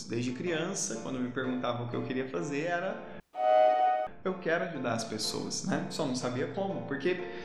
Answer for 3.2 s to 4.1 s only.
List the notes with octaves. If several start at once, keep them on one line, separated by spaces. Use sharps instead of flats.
D#5 F#5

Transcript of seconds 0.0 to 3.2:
Desde criança, quando me perguntavam o que eu queria fazer, era